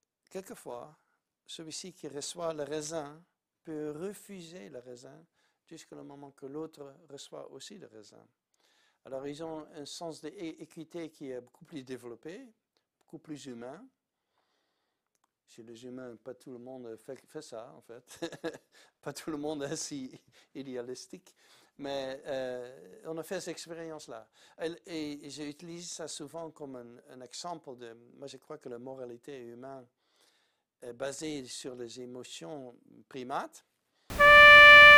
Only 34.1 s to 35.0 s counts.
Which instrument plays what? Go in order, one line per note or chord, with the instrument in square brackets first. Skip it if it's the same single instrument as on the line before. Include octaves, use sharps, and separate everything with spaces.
[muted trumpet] D5